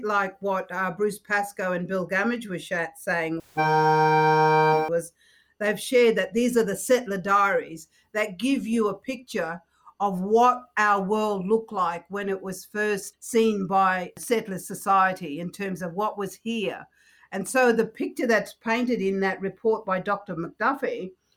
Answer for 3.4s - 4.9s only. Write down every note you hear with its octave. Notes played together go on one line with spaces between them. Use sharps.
D#3 G5